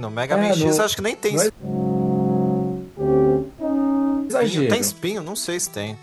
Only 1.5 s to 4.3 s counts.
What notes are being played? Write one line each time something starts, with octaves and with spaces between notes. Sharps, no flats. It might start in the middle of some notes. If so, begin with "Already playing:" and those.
G#2 C#3 F#3
D2 C4 C#4 G4
C#4 D#4